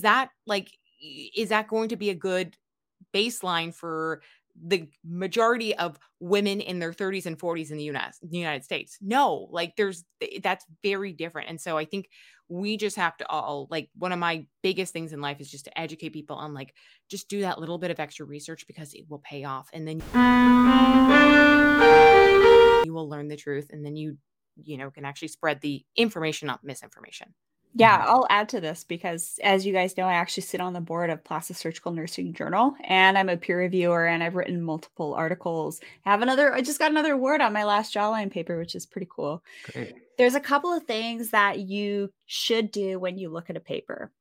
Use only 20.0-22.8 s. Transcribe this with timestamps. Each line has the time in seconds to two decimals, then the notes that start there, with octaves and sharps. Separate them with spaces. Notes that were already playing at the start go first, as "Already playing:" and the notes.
20.14 B3
20.64 C4
21.09 D4
21.78 A#4 G5
22.13 G4
22.42 A#4